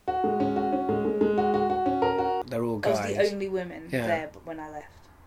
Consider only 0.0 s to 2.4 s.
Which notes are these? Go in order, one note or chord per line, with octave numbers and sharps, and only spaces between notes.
F#4
G#3
C#4
F#4
C#4
G#3
G#3
G#3
F#4
F#4
F#4
C#4
A#4
F#4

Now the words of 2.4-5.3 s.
they're all I was the only woman Yeah. there, but when I left,